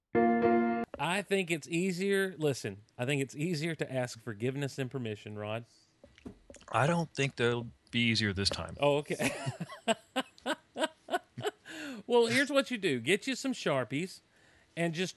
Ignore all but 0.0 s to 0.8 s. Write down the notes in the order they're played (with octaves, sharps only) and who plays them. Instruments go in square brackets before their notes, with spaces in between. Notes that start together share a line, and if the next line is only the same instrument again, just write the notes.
[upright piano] A#3 [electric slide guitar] F4
[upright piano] A#3 [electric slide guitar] F4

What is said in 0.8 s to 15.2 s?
I think it's easier. Listen, I think it's easier to ask forgiveness and permission, Rod. I don't think they'll be easier this time. Oh, okay. well, here's what you do get you some Sharpies and just